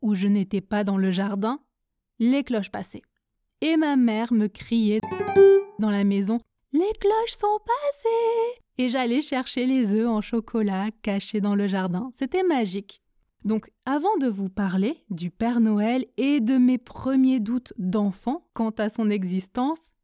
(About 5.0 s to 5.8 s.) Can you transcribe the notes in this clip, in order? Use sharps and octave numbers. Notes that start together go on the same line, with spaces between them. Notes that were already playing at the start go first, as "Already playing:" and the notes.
A5
F#4
G#4
G5
G4